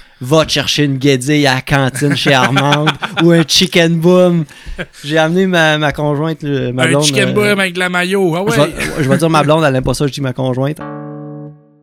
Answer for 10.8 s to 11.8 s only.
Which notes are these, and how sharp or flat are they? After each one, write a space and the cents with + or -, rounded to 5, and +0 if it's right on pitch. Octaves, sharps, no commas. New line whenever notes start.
D3 +20 A3 +0 C#5 +0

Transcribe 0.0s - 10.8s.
va te chercher une guédille à la cantine chez Armande ou un chicken boom j'ai amené ma, ma conjointe le- ma un blonde chicken euh, boom avec de la maillot. Ah ouais. je, vais, je vais dire ma blonde, elle aime pas ça, je dis ma conjointe.